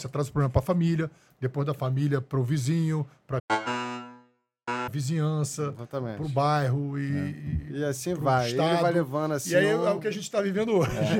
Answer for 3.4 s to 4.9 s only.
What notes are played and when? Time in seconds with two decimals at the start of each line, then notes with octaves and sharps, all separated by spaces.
3.50 A2
3.66 B2
4.67 B2